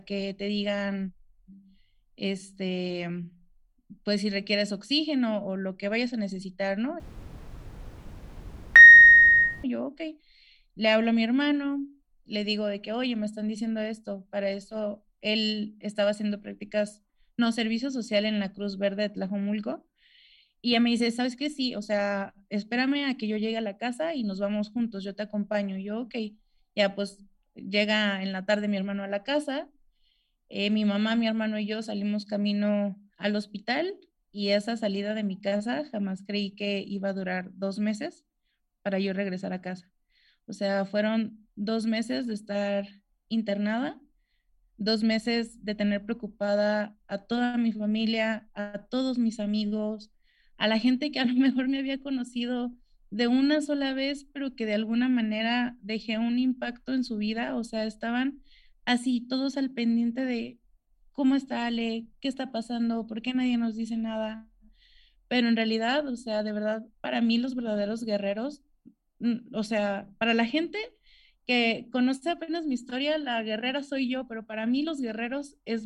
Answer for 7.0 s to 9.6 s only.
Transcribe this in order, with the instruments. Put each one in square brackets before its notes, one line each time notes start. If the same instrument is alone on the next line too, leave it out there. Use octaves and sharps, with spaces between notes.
[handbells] A#6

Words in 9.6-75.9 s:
yo, ok, le hablo a mi hermano, le digo de que, oye, me están diciendo esto, para eso él estaba haciendo prácticas, no, servicio social en la Cruz Verde de Tlajomulco, y ella me dice, ¿sabes qué? Sí, o sea, espérame a que yo llegue a la casa y nos vamos juntos, yo te acompaño. yo, ok, ya pues llega en la tarde mi hermano a la casa, eh, mi mamá, mi hermano y yo salimos camino al hospital y esa salida de mi casa jamás creí que iba a durar dos meses para yo regresar a casa. O sea, fueron dos meses de estar internada, dos meses de tener preocupada a toda mi familia, a todos mis amigos, a la gente que a lo mejor me había conocido de una sola vez, pero que de alguna manera dejé un impacto en su vida, o sea, estaban así todos al pendiente de cómo está Ale, qué está pasando, por qué nadie nos dice nada. Pero en realidad, o sea, de verdad, para mí los verdaderos guerreros, mm, o sea, para la gente que conoce apenas mi historia, la guerrera soy yo, pero para mí los guerreros es